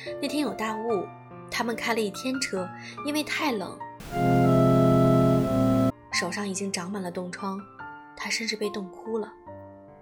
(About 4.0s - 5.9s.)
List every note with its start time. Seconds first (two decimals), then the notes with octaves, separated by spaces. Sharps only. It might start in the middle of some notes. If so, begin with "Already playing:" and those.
4.11 C3 F3 G#3 F5
4.43 E5
5.40 A#2 G3 C4 E5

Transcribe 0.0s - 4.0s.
那天有大雾，他们开了一天车，因为太冷，